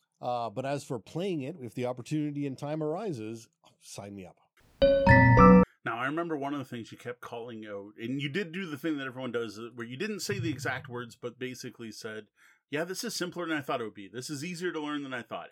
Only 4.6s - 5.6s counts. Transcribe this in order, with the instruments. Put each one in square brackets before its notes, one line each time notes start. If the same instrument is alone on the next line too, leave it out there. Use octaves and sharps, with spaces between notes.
[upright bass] C#4 [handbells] C#5
[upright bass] F2 [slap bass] A#2 G3 [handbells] A#5 A6 B6
[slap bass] E1 B1 D4 [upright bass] F#3 C#4 [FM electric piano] B4 D6 E6